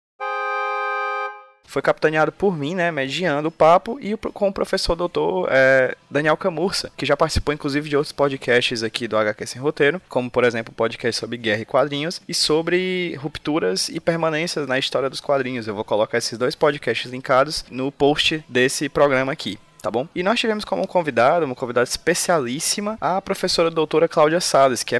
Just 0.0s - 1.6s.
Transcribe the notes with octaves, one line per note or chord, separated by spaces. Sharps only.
G#4 C5 G5